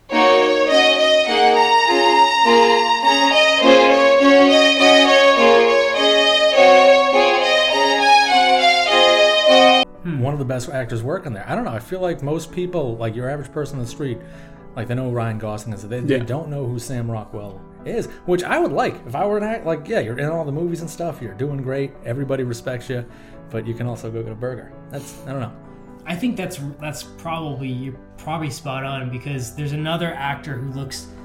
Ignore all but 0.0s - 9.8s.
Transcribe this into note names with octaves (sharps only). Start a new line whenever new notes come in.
A#3 D#4 F#4 C#5
C#4 F#4 D#5
D#5
A#3 D#4 G#4 F#5
A#5
C#4 F4 G#4
A#3 F4 G#4
C#4 G#4 A#5
D#5
A#3 C#4 F4 G#4 C5
C#5
C#4 F#4 C#5
D#5
C#4 F#4 D#5
C#5
A#3 F4 G#4 C#5
C#5
C#4 G#4 D#5
C4 F#4 C#5
C4 F4 G#4 C#5
D#5
C#4 G#4 A#5
G#5
C4 F#4 F#5
F5
C4 F4 G#4 D#5
C4 F#4 D#5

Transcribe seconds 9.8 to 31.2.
Hmm. one of the best actors working there. I don't know. I feel like most people, like your average person on the street, like they know Ryan Gosling is. They, they Yeah. don't know who Sam Rockwell is, which I would like if I were an act. Like, yeah, you're in all the movies and stuff. You're doing great. Everybody respects you, but you can also go get a burger. That's I don't know. I think that's that's probably you're probably spot on because there's another actor who looks